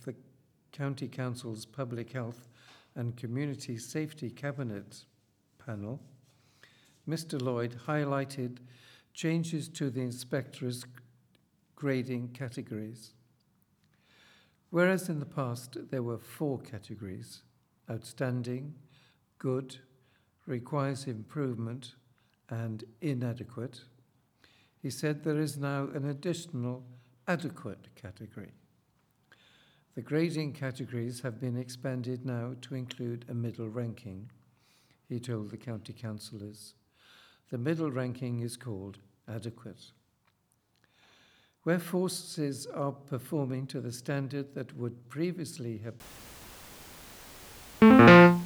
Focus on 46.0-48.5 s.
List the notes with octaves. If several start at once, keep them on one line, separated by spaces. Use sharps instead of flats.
A3
C4
A#2
F3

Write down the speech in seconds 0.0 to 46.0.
the County Council's Public Health and Community Safety Cabinet panel, Mr. Lloyd highlighted changes to the inspector's grading categories. Whereas in the past there were four categories outstanding, good, requires improvement, and inadequate, he said there is now an additional adequate category. The grading categories have been expanded now to include a middle ranking, he told the county councillors. The middle ranking is called adequate. Where forces are performing to the standard that would previously have